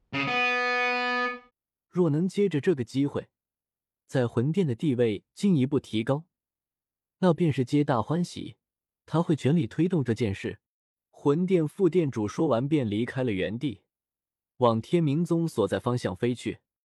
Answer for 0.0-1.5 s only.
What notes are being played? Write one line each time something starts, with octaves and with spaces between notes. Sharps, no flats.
C#3
B3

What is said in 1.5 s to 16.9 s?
若能接着这个机会，在魂殿的地位进一步提高，那便是皆大欢喜。他会全力推动这件事。”魂殿副店主说完，便离开了原地，往天明宗所在方向飞去。